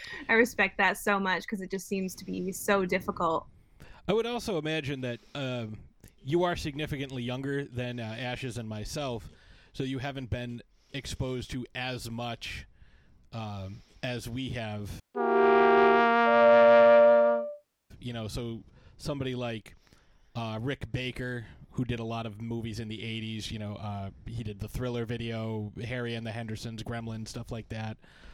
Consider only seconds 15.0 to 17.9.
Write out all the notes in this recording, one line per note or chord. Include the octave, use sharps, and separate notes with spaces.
A#3 E4 F#4 G4
D5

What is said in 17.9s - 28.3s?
You know, so somebody like uh, Rick Baker, who did a lot of movies in the '80s. You know, uh, he did the Thriller video, Harry and the Hendersons, Gremlin, stuff like that.